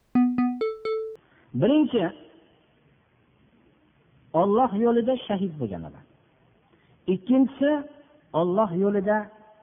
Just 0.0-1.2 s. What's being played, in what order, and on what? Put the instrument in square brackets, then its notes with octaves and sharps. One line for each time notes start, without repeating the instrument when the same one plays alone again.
[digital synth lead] B3
B3
A4
A4